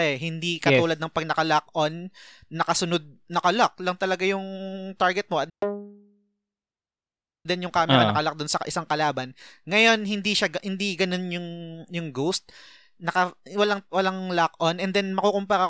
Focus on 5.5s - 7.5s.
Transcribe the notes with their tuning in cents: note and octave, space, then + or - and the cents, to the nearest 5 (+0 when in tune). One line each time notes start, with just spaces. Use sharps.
G#3 -30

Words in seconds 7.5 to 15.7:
then yung camera Ah. naka-lock dun sa isang kalaban. Ngayon, hindi siya, hindi ganun yung, yung ghost. Naka, walang, walang lock on and then makukumpara